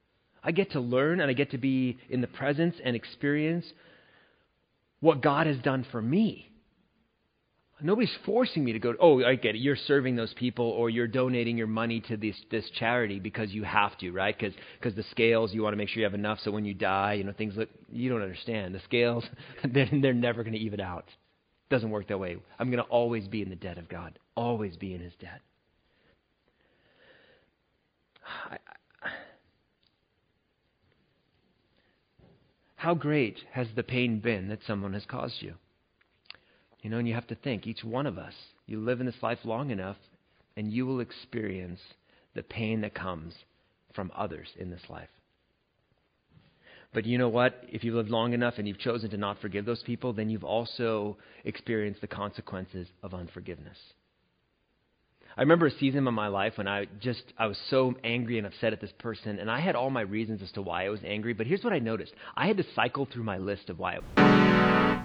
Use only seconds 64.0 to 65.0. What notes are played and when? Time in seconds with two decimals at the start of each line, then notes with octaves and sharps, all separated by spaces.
64.17 B2 D3 F#3 G#3 B3